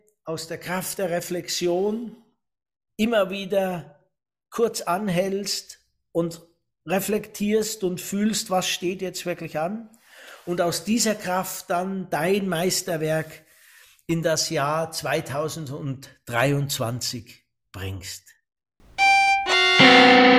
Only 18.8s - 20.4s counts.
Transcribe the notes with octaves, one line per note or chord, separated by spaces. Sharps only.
G5
F#4 F5
B3 C4